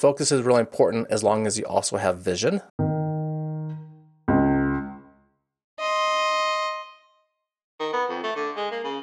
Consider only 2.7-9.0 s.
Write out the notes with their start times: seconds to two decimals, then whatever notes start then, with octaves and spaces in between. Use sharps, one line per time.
2.79 D#3
4.28 C#2
5.80 D#5 C6
7.80 D#3
7.93 B3
8.09 F2
8.23 A3
8.36 D3
8.56 G#3
8.71 A#3
8.84 C#3